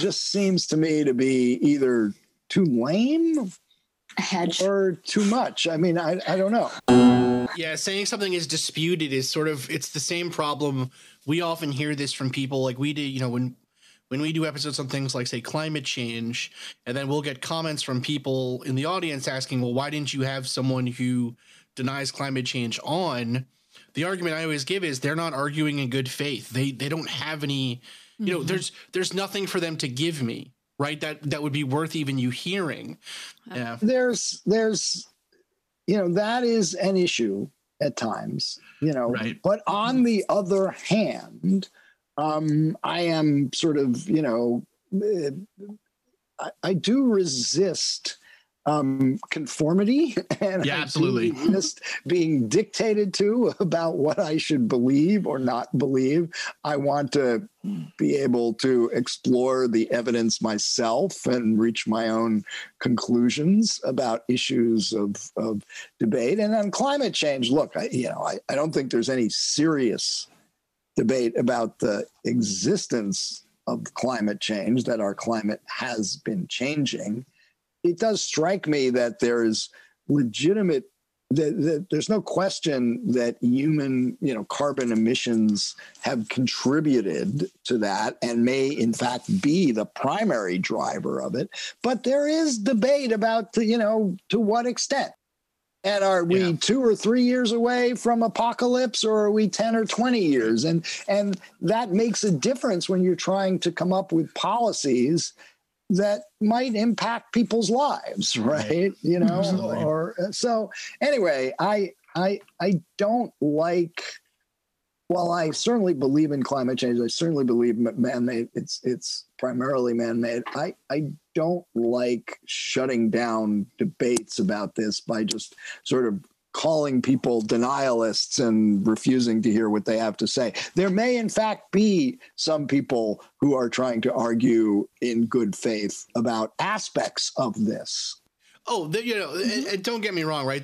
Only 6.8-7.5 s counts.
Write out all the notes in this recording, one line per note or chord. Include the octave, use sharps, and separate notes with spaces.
B2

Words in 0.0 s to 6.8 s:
Just seems to me to be either too lame a hedge or too much. I mean, I, I don't know.